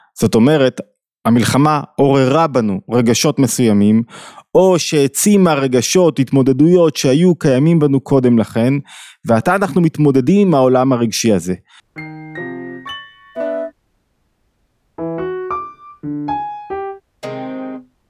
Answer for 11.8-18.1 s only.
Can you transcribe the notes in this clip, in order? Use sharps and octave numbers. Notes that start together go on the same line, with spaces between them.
D#3 C7
C3 F3 A#6
C#6 A6 F#7
B3 D4 E5
E3
F#4
D6
D3
G#5
G4
C3 D#3 G#3 C4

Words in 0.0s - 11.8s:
זאת אומרת, המלחמה עוררה בנו רגשות מסוימים, או שהעצימה רגשות, התמודדויות שהיו קיימים בנו קודם לכן, ועתה אנחנו מתמודדים עם העולם הרגשי הזה.